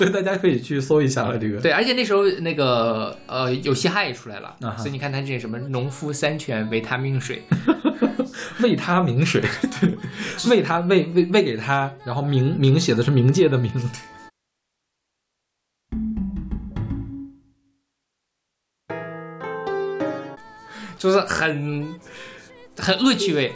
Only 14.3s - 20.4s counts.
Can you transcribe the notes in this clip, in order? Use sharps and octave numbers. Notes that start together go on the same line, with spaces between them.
A3
G3
D#4
G#3
A2
C#4
E3 G#4 A#4
C4 A4
G4
C#3 C#4 D#4